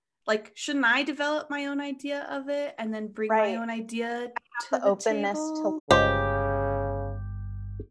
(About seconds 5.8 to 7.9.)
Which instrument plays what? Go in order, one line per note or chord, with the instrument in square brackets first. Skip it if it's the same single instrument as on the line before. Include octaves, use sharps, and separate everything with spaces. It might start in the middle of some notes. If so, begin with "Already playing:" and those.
[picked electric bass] G1 [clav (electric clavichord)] C#2 C5 D#5 [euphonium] C#3 [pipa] G4